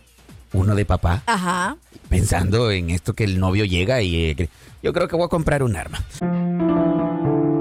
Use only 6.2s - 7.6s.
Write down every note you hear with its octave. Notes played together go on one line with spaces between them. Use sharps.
F3 F4
E4
D4
E3 E4
E3 E4
D3 D4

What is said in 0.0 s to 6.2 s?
uno de papá, Ajá. pensando en esto que el novio llega y eh, yo creo que voy a comprar un arma.